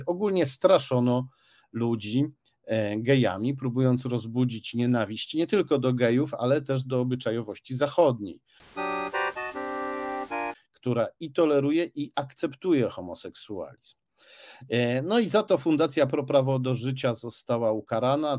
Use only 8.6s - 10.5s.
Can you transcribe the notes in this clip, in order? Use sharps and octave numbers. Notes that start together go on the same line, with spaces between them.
F#3 D4 G4 D#6
F#4 G4 B4 C5 D5 A#5
F#4 D#5 A5
C4 D4 G4
D4 F4 A#4 G#5